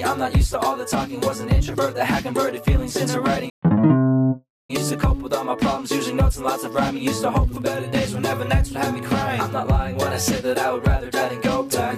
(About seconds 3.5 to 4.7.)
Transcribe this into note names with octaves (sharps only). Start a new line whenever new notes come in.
E2
G#2
A2
D#3
C3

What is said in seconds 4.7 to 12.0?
Used to cope with all my problems using notes and lots of rhyming. Used to hope for better days whenever next would have me crying. I'm not lying when I say that I would rather die than go back.